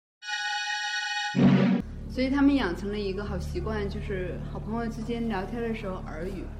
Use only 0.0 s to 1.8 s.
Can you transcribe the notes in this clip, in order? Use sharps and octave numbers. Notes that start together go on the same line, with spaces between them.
G#5 F#6 A#6
C#3 F#3 G3 A#3 B3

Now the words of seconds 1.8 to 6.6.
所以他们养成了一个好习惯，就是好朋友之间聊天的时候耳语，